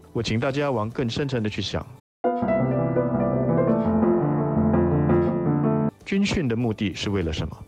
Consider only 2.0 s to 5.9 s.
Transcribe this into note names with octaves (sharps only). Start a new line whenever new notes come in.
B3 F5
C2
E5
C3
D5
E3
B3 D5
C2
D5
C3
D5
E3
C5
A3 D5
F1
F2
D3
A3
F1
F2
D3
F2
F2
D3
A3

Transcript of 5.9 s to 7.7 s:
军训的目的是为了什么？